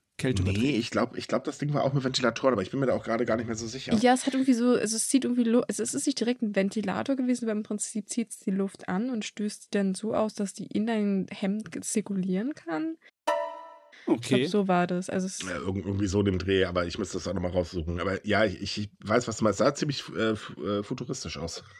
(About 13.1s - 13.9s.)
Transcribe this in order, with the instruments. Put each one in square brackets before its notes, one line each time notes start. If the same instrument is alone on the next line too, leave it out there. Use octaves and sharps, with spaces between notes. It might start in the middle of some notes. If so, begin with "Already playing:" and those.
[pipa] D5 E5 A#5 B5